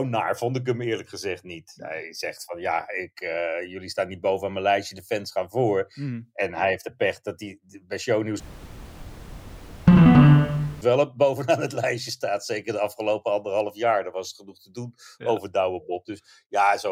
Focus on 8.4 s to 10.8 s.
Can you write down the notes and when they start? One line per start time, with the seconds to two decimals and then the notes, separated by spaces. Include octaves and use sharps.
9.88 F3
9.97 E3
10.06 B3
10.15 D3